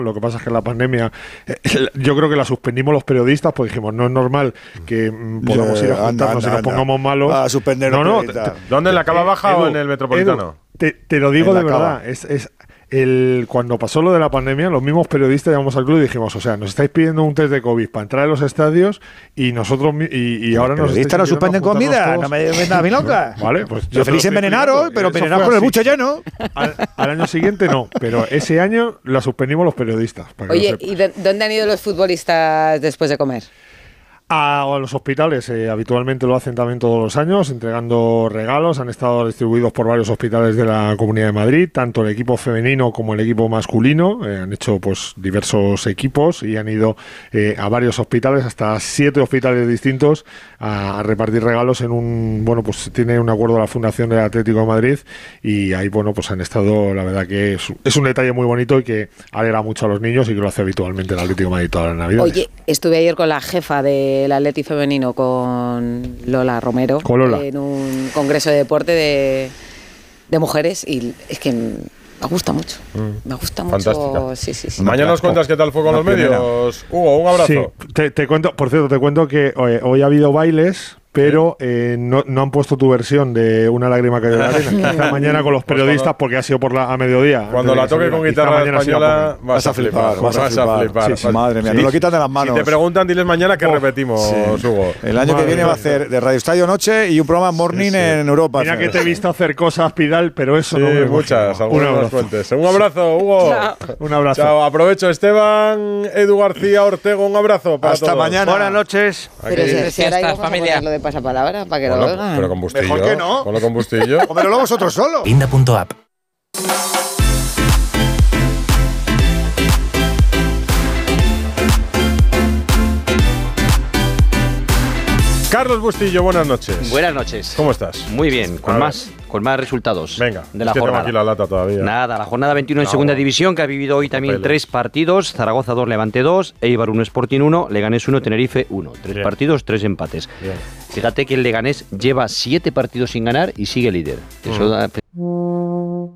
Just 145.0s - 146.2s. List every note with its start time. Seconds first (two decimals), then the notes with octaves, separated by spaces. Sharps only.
145.14 F3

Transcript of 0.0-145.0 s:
Lo que pasa es que en la pandemia eh, yo creo que la suspendimos los periodistas porque dijimos, no es normal que mm, podamos ir a juntarnos anda, y nos pongamos malos. A suspender no, no, ¿Dónde, en la Cava Eh, Baja o en el Metropolitano? Edu, te, te lo digo de verdad. Es, es el, cuando pasó lo de la pandemia, los mismos periodistas llamamos al club y dijimos, o sea, nos estáis pidiendo un test de COVID para entrar a los estadios y nosotros y, y ahora nos periodistas no estáis suspenden comida, juntarnos no me todos. mi loca. Vale, pues Yo feliz envenenaros, pero envenenaros con el bucho lleno. Al, al año siguiente no, pero ese año la suspendimos los periodistas. para que lo Oye. ¿y de- dónde han ido los futbolistas después de comer? A los hospitales, eh, habitualmente lo hacen también todos los años, entregando regalos. Han estado distribuidos por varios hospitales de la Comunidad de Madrid, tanto el equipo femenino como el equipo masculino. Eh, han hecho pues diversos equipos y han ido eh, a varios hospitales, hasta siete hospitales distintos, a, repartir regalos en un, bueno, pues tiene un acuerdo la Fundación del Atlético de Madrid y ahí, bueno, pues han estado, la verdad que es, es un detalle muy bonito y que alegra mucho a los niños y que lo hace habitualmente el Atlético de Madrid todas las Navidades. Oye, estuve ayer con la jefa del Atleti femenino, con Lola Romero, Con Lola. en un congreso de deporte de, de mujeres y es que me gusta mucho. Me gusta mucho. Sí, sí, sí. Mañana nos cuentas qué tal fue con los primera. medios. Hugo, un abrazo. Sí, te, te cuento, por cierto, te cuento que eh, hoy ha habido bailes, pero eh, no, no han puesto tu versión de Una lágrima cayó de la arena. Quizá mañana con los Pues periodistas, cuando- porque ha sido por la, a mediodía. Cuando la que toque con guitarra mañana sí la española, vas a flipar. Vas a flipar. Sí, sí, madre mía, Sí. no lo quitan de las manos. Si te preguntan, diles mañana que repetimos, Sí. Hugo. El año que Madre viene va a hacer de Radio Estadio Noche y un programa Morning en Europa. Mira que te he visto hacer cosas, Pidal, pero eso Sí, no me muchas, algunas Un abrazo. cuentes. Un abrazo, Hugo. Chao. Un abrazo. Chao, aprovecho Esteban, Edu García, Ortego, un abrazo para Hasta todos. mañana. Buenas noches. Pero si, a familia. Pasapalabra para que lo oigan. pero con bustillo. Mejor que no. Ponlo con bustillo. Comerlo vosotros solo. Guinda.app. Carlos Bustillo, buenas noches. Buenas noches. ¿Cómo estás? Muy bien, con más, con más resultados Venga, de la es que tengo jornada. aquí la lata todavía. Nada, la jornada 21 en No. segunda división que ha vivido hoy también tres partidos, Zaragoza 2, Levante 2, Eibar 1, Sporting 1, Leganés 1, Tenerife 1. Tres Bien. partidos, tres empates. Bien. Fíjate que el Leganés lleva siete partidos sin ganar y sigue líder. Eso Mm.